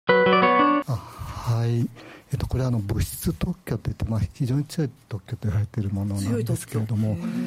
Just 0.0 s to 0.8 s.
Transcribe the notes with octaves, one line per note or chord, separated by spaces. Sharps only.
F#3 B4
F#3
D5
B3 C#5
D4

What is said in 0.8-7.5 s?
あはい、えっと、これはあの物質特許といって、まあ、非常に強い特許と言われているものなんですけれども